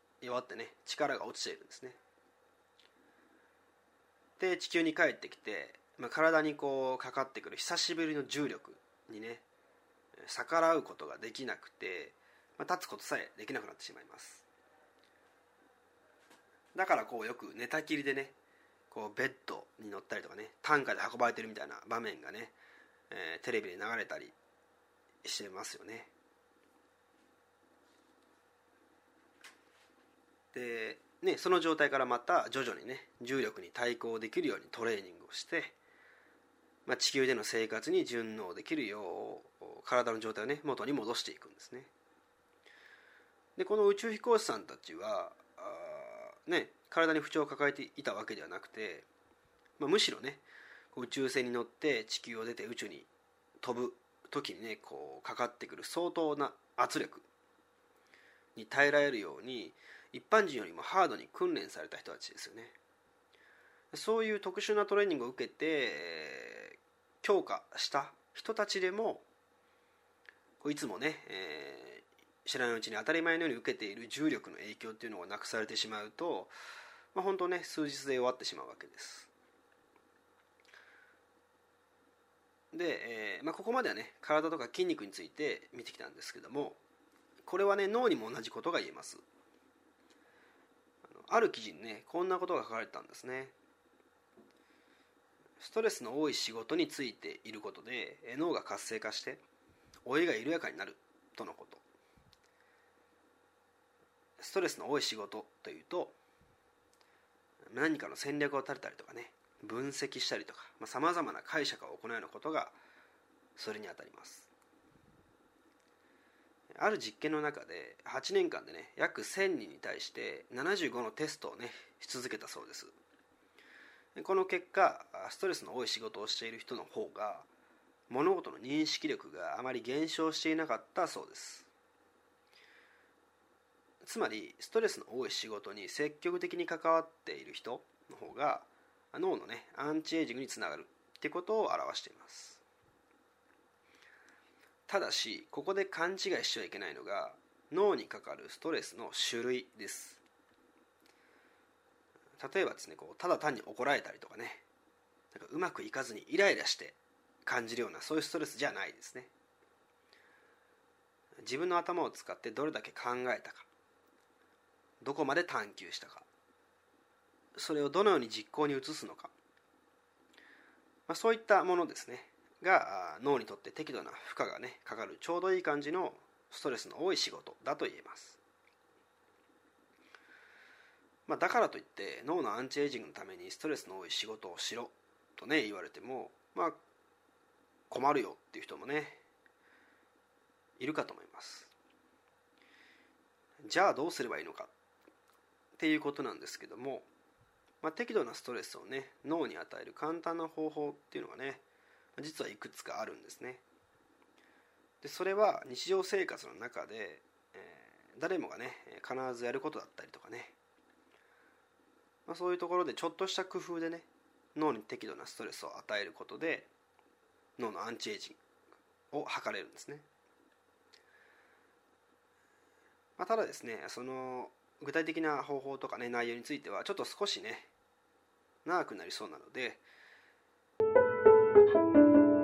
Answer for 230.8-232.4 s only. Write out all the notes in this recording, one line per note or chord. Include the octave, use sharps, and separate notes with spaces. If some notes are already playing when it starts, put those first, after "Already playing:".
Already playing: A4
B4
A4
G#4
E4
D4
D4